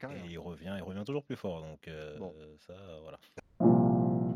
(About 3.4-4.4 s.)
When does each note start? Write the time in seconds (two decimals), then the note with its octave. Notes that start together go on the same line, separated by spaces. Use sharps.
3.60 C2 A#2 F3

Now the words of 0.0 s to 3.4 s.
carrière. il revient, il revient toujours plus fort. Donc euh, Bon. ça, voilà.